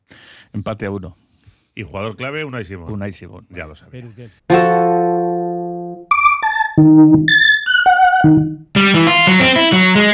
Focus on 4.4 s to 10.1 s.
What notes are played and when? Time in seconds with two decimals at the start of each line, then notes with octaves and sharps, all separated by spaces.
4.50 F3 F#4 A4
6.11 D6
6.43 A5
6.78 D#3
7.28 A6
7.66 F#6
7.86 F#5
8.24 D#3
8.76 G3
8.94 E3
9.07 F4
9.27 F#3
9.40 C4
9.56 E4
9.72 F#3
9.95 G#3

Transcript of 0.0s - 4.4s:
Empate a uno. Y jugador clave, Unai Simón. Unai Simón. Ya lo sabes.